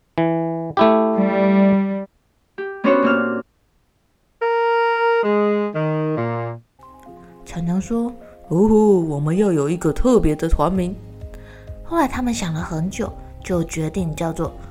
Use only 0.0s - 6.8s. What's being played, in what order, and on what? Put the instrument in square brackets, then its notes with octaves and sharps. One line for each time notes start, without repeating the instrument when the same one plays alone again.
[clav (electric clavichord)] E3
A3 E4 G4
[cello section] G3
[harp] G4
B3 C#4 D4 F#4 C5 C#5
A#2 C4 F6
[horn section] A#4
G#3
D#3
A#2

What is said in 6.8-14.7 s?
强强说：“哦，我们要有一个特别的团名。”后来他们想了很久，就决定叫做。